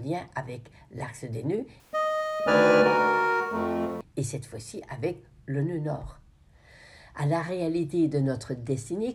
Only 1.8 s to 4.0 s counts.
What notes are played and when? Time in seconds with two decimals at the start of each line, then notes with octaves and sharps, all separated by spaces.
1.94 D#5
2.47 D2 D#3 B4 D5 G#5 F6
2.84 F#4 A#4
3.52 F2 A3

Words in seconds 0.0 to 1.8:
lien avec l'axe des nœuds